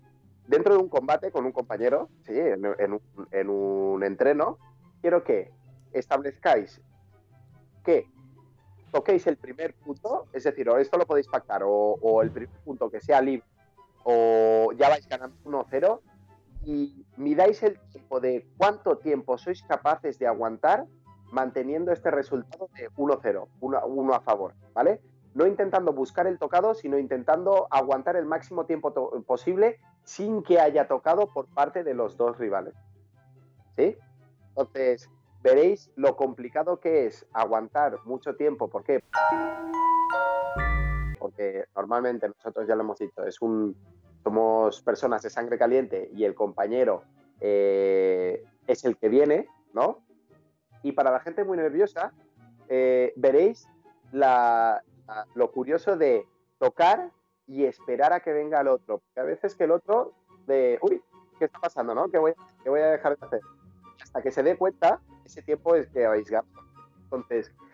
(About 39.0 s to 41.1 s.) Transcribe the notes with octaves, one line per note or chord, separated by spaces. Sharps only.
D#5 G5 G#5 A#5 F6 F#6
E4
B5
C#5 F5 A#5 F6
A1 D3 D6 A6 B6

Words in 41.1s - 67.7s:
Porque normalmente nosotros ya lo hemos dicho, es un, somos personas de sangre caliente y el compañero eh, es el que viene, ¿no? Y para la gente muy nerviosa, eh, veréis lo curioso de tocar y esperar a que venga el otro. Porque a veces que el otro de, uy, ¿qué está pasando, no? ¿Qué voy, a dejar de hacer? Hasta que se dé cuenta, ese tiempo es que habéis gastado. Entonces,